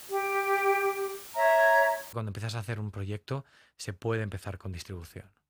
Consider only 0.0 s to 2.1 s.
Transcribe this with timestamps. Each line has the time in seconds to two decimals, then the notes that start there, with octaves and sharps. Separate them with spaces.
0.10 G4
1.34 C#5 E5 A#5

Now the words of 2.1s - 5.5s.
cuando empiezas a hacer un proyecto, se puede empezar con distribución,